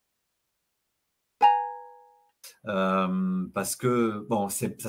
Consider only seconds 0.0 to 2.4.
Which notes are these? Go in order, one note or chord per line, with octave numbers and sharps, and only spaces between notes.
B4 G#5 A#5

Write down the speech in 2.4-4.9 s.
euh, parce que bon, ça